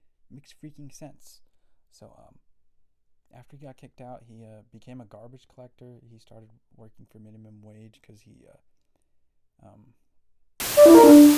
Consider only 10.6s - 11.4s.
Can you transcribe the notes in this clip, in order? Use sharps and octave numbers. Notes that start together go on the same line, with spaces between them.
D5
E4
A#4
D4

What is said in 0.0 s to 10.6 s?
makes freaking sense. So um, after he got kicked out, he uh, became a garbage collector. He started working for minimum wage because he, uh, um,